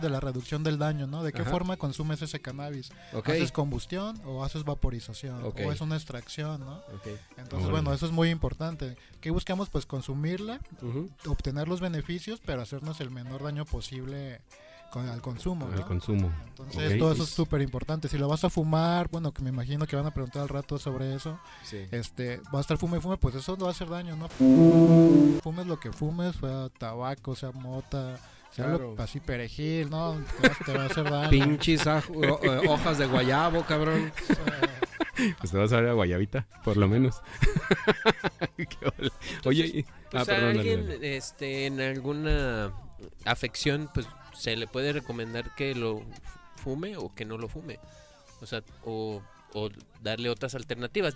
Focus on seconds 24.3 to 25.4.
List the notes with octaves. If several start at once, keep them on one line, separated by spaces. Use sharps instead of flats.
C3
E3
E3
E3
D3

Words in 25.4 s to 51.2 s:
Fumes lo que fumes, sea tabaco, sea mota, sea lo- así perejil, ¿no? Te va, te va a hacer daño. Pinches ajo- hojas de guayabo, cabrón. Pues te vas a ver a Guayabita, por lo menos. Qué hola. Oye, O ah, sea, perdón, dale, alguien dale. este, en alguna afección, pues se le puede recomendar que lo fume o que no lo fume. O sea, o, darle otras alternativas.